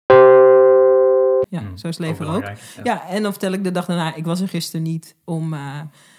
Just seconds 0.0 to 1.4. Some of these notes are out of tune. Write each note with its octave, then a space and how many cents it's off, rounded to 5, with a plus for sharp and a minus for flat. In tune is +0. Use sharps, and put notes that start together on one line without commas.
G4 -15 C5 -10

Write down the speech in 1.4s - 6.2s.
Ja, Mm, zo is leven ook. Ja. en dan vertel ik de dag daarna, ik was er gisteren niet om. eh,